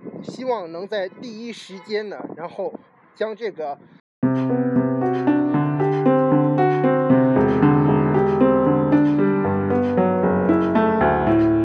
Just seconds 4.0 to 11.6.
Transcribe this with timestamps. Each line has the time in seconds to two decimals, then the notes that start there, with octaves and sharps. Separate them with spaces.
4.23 C3
4.50 B3
4.76 C3
5.01 F#4
5.27 D4
5.54 D3
5.80 G4
6.06 C4
6.32 D3
6.58 F#4
6.84 C4
7.10 C3
7.36 E1
7.62 D3
7.88 E1
8.14 G4
8.41 C4
8.66 D3
8.92 D4
9.19 G3
9.44 G2
9.70 B3
9.97 F#3
10.23 F#1
10.49 E4
10.75 A3
11.01 D2
11.27 A2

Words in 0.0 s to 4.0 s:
希望能在第一时间呢，然后将这个